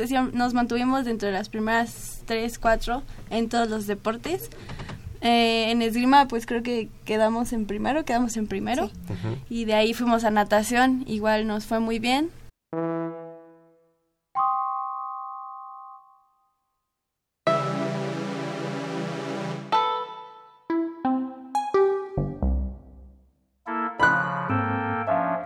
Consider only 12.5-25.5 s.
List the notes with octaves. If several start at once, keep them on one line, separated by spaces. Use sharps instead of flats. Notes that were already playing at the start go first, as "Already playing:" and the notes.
E3
G5 C6 C#6 D#6
C#3 E3 G3 E5
A4 B4
E4
C4
G#5
G4
G1
C2
A#3 E4 A4
C#3 F3 B5 F#6
G#2 A#3 C4 A4 G5 E6
F3 C#4 D4 E5 F5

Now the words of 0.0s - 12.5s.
nos mantuvimos dentro de las primeras tres, cuatro en todos los deportes. Eh, en esgrima, pues creo que quedamos en primero, quedamos en primero. Y de ahí fuimos a natación, igual nos fue muy bien.